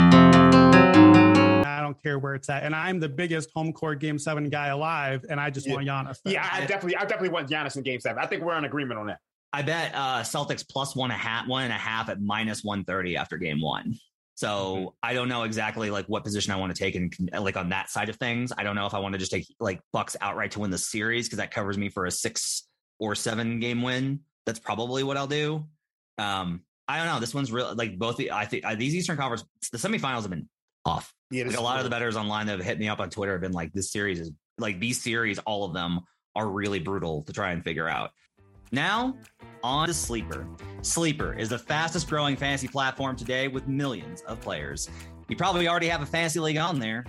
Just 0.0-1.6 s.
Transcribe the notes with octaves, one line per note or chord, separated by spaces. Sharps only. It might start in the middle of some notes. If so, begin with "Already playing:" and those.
Already playing: F2
C3
F2
C4
F#3
G#2
F#3
C#4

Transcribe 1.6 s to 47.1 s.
I don't care where it's at. And I'm the biggest home court game seven guy alive, and I just Yeah. want Giannis. there. Yeah, I definitely, I definitely want Giannis in game seven. I think we're in agreement on that. I bet uh, Celtics one a half, one and a half at minus one thirty after game one. So Mm-hmm. I don't know exactly like what position I want to take and like on that side of things. I don't know if I want to just take like Bucks outright to win the series because that covers me for a six or seven game win. That's probably what I'll do. Um, I don't know. This one's real. Like both the I think uh, these Eastern Conference the semifinals have been off. Yeah, Like a lot of the bettors online that have hit me up on Twitter have been like, this series is like these series, all of them are really brutal to try and figure out. Now, on to Sleeper. Sleeper is the fastest growing fantasy platform today with millions of players. You probably already have a fantasy league on there.